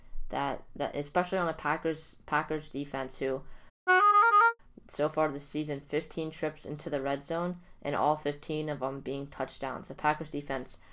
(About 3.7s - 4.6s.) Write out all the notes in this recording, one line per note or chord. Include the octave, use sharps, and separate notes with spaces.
F#4
G#4
G#4
A#4
G#4
A#4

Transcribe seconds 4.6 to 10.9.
so far this season 15 trips into the red zone and all 15 of them being touchdowns. The Packers defense